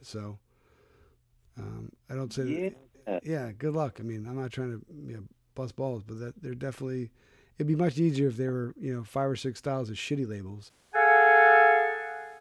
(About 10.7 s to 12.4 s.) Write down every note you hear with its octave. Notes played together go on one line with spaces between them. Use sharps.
G#4 A4 F5 F#5 G#5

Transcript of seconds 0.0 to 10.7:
So um, I don't say Yeah. yeah, good luck. I mean, I'm not trying to you know, bust balls, but that they're definitely. It'd be much easier if they were, you know, five or six styles of shitty labels.